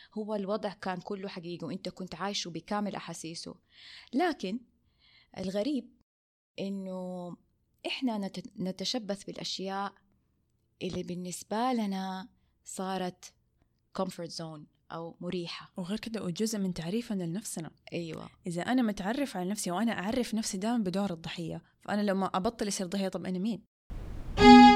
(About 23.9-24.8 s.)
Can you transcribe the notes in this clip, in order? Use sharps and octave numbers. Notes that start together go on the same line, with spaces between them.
F#3 B3 G#4